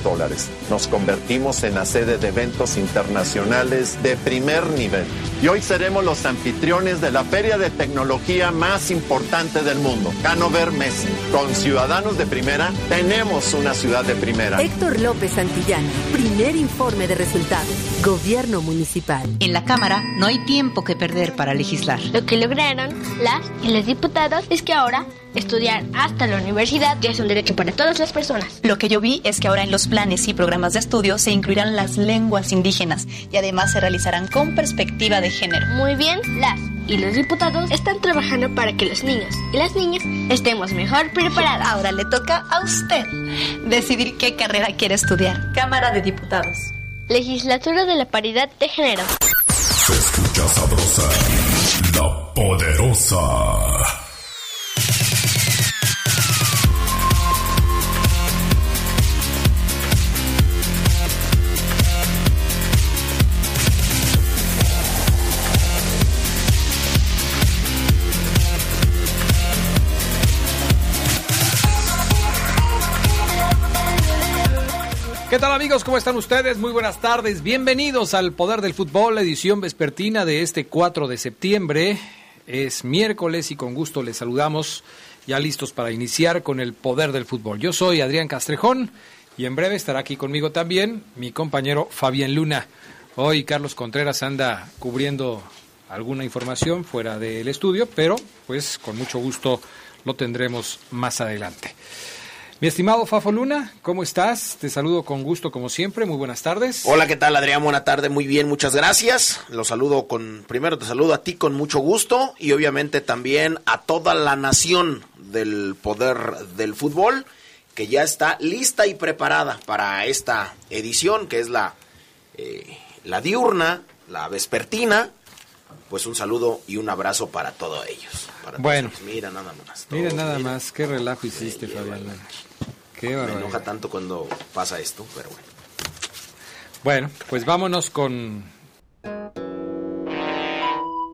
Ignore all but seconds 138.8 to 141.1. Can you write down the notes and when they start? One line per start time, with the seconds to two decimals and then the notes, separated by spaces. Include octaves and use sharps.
139.04 F#2 G#3 G#5
139.36 F#2 E3
140.07 D3 D#3
140.62 B5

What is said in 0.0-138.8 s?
dólares. Nos convertimos en la sede de eventos internacionales de primer nivel. Y hoy seremos los anfitriones de la feria de tecnología más importante del mundo, Hanover Messe. Con ciudadanos de primera, tenemos una ciudad de primera. Héctor López Santillán, primer informe de resultados. Gobierno municipal. En la Cámara no hay tiempo que perder para legislar. Lo que lograron las y los diputados es que ahora estudiar hasta la universidad ya es un derecho para todas las personas. Lo que yo vi es que ahora en los planes y programas de estudio se incluirán las lenguas indígenas y además se realizarán con perspectiva de género. Muy bien, las y los diputados están trabajando para que los niños y las niñas estemos mejor preparados. Ahora le toca a usted decidir qué carrera quiere estudiar. Cámara de Diputados. Legislatura de la Paridad de Género. Se escucha sabrosa, la poderosa. ¿Qué tal amigos? ¿Cómo están ustedes? Muy buenas tardes. Bienvenidos al Poder del Fútbol, edición vespertina de este 4 de septiembre. Es miércoles y con gusto les saludamos ya listos para iniciar con el Poder del Fútbol. Yo soy Adrián Castrejón y en breve estará aquí conmigo también mi compañero Fabián Luna. Hoy Carlos Contreras anda cubriendo alguna información fuera del estudio, pero pues con mucho gusto lo tendremos más adelante. Mi estimado Fafo Luna, ¿cómo estás? Te saludo con gusto como siempre, muy buenas tardes. Hola, ¿qué tal Adrián? Buena tarde, muy bien, muchas gracias. Los saludo con, primero te saludo a ti con mucho gusto y obviamente también a toda la nación del poder del fútbol que ya está lista y preparada para esta edición que es la, eh, la diurna, la vespertina. Pues un saludo y un abrazo para todos ellos. bueno, mira nada más. Mira nada más, qué relajo hiciste, Fabián. Qué Me enoja tanto cuando pasa esto, pero bueno. Bueno, pues vámonos con